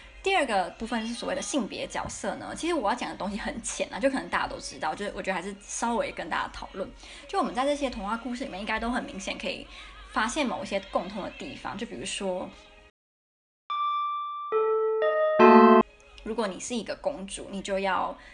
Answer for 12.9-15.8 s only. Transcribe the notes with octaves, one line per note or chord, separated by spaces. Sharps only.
D6
A4
D#5
A3 A#3 F#4 A4 A5 C6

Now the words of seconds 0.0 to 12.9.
第二个部分是所谓的性别角色呢，其实我要讲的东西很浅啊，就可能大家都知道，就是我觉得还是稍微跟大家讨论。就我们在这些童话故事里面，应该都很明显可以发现某一些共通的地方。就比如说，